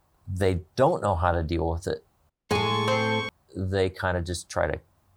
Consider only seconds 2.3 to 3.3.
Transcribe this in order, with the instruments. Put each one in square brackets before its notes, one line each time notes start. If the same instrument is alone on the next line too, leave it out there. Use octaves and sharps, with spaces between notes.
[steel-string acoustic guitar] A2 A4 [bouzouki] G#3 G#5 [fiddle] C#6
[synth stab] C4 [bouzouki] C5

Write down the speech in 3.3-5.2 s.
They kind of just try to,